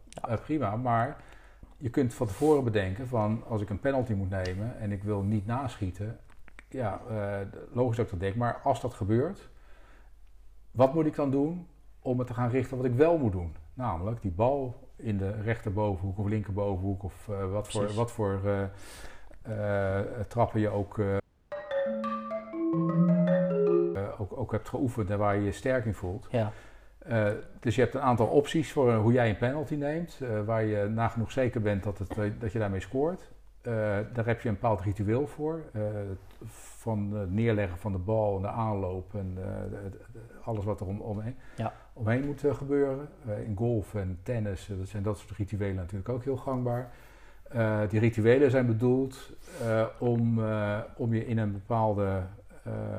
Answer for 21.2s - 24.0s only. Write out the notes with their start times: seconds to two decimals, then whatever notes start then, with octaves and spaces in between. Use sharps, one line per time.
21.52 D5
21.71 C#5
21.86 A3
22.04 D6
22.31 E5
22.53 E4
22.73 E3
22.89 F3
23.08 D#5
23.27 C#5
23.50 G#4
23.67 F4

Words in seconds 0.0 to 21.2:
Ja. prima, maar je kunt van tevoren bedenken van als ik een penalty moet nemen en ik wil niet naschieten, ja, uh, logisch dat ik dat denk, maar als dat gebeurt, wat moet ik dan doen om me te gaan richten op wat ik wel moet doen? Namelijk die bal in de rechterbovenhoek of linkerbovenhoek of uh, wat voor, wat voor uh, trappen je ook,